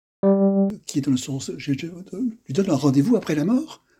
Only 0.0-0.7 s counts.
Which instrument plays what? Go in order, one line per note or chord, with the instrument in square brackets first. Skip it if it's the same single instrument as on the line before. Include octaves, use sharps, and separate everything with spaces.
[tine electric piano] G3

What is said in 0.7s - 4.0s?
qui est dans le sens, lui donne un rendez-vous après la mort.